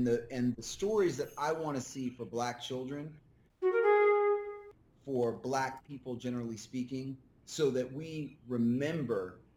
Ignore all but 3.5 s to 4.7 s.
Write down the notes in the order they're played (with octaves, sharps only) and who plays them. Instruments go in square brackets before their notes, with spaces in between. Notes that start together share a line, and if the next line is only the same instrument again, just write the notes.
[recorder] F#4
A#4
G#4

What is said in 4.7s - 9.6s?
for black people generally speaking, so that we remember